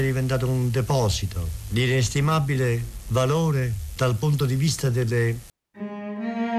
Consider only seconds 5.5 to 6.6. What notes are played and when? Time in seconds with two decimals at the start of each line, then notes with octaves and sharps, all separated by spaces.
5.76 G#3
6.20 A#3